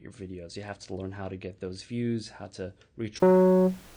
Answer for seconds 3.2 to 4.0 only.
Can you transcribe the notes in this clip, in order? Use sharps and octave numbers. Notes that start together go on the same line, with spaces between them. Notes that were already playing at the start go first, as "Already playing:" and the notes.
F#3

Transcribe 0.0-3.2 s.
your videos. You have to learn how to get those views, how to reach